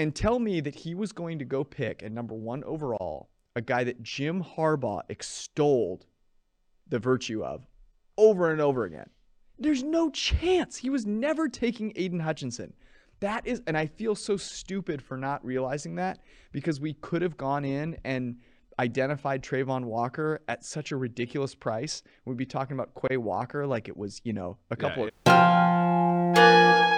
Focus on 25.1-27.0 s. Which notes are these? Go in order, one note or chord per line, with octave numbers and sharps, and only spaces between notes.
F3 G5 G#5 F6
A#3 D4 B4 G#5